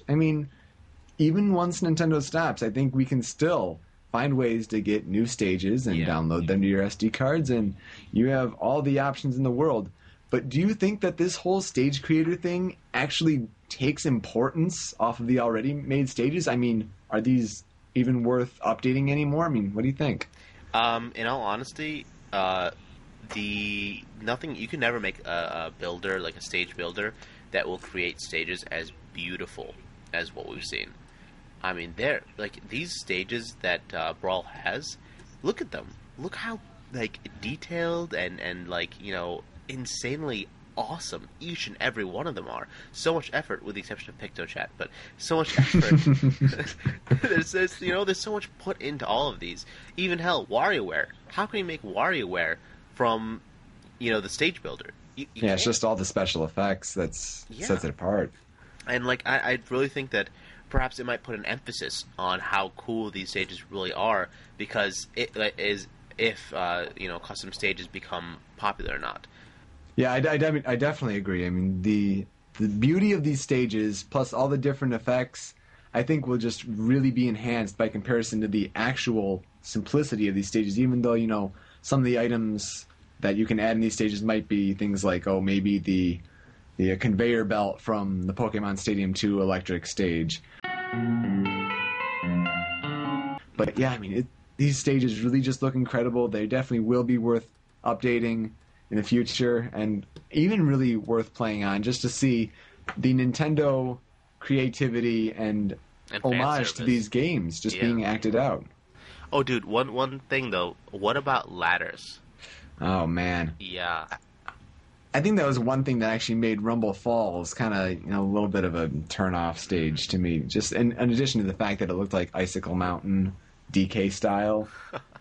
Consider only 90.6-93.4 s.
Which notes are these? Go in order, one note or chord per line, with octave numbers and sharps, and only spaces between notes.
F#4
A#2
G2
A4
B4
C5
F2
F5
D3
C#4